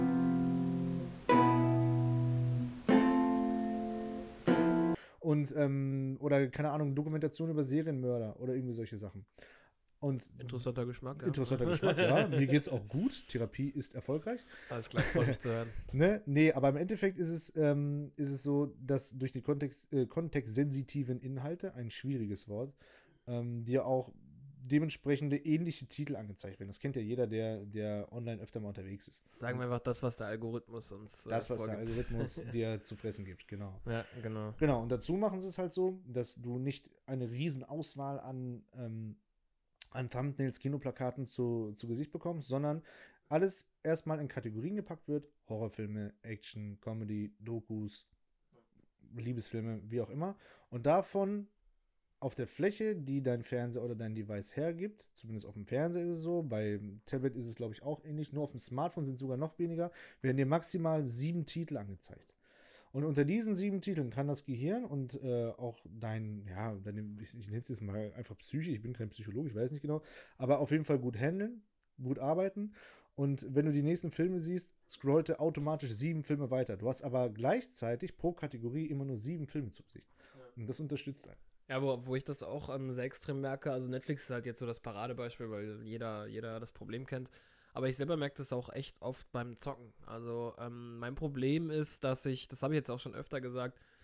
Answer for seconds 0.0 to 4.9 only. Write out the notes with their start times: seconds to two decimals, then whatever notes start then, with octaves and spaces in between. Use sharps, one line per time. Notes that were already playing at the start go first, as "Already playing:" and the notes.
Already playing: C3 F3 B3
1.29 B2 B3 E4 B4
2.89 A3 C4 F4 A4
4.48 F3 B3 E4 A4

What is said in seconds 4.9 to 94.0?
Und, ähm, oder, keine Ahnung, Dokumentation über Serienmörder oder irgendwie solche Sachen. Und Interessanter Geschmack, ja. interessanter Geschmack, ja. Mir geht's auch gut. Therapie ist erfolgreich. Alles klar, freut mich zu hören. Ne? Nee, aber im Endeffekt ist es, ähm, ist es so, dass durch die Kontext, äh, kontextsensitiven Inhalte, ein schwieriges Wort, ähm, dir auch dementsprechende ähnliche Titel angezeigt werden. Das kennt ja jeder, der, der online öfter mal unterwegs ist. Sagen wir einfach das, was der Algorithmus uns äh, Das, was der vorgibt. Algorithmus dir zu fressen gibt, genau. Ja, genau. Genau, und dazu machen sie es halt so, dass du nicht eine riesen Auswahl an, ähm, an Thumbnails, Kinoplakaten zu, zu Gesicht bekommst, sondern alles erstmal in Kategorien gepackt wird. Horrorfilme, Action, Comedy, Dokus, Liebesfilme, wie auch immer. Und davon auf der Fläche, die dein Fernseher oder dein Device hergibt, zumindest auf dem Fernseher ist es so, beim Tablet ist es, glaube ich, auch ähnlich, nur auf dem Smartphone sind es sogar noch weniger, werden dir maximal sieben Titel angezeigt. Und unter diesen sieben Titeln kann das Gehirn und äh, auch dein, ja, deine, ich, ich nenne es jetzt mal einfach Psyche, ich bin kein Psychologe, ich weiß nicht genau, aber auf jeden Fall gut handeln, gut arbeiten. Und wenn du die nächsten Filme siehst, scrollt er automatisch sieben Filme weiter. Du hast aber gleichzeitig pro Kategorie immer nur sieben Filme zu besichten. Und das unterstützt einen. Ja, wo, wo ich das auch ähm, sehr extrem merke, also Netflix ist halt jetzt so das Paradebeispiel, weil jeder, jeder das Problem kennt. Aber ich selber merke das auch echt oft beim Zocken. Also ähm, mein Problem ist, dass ich, das habe ich jetzt auch schon öfter gesagt,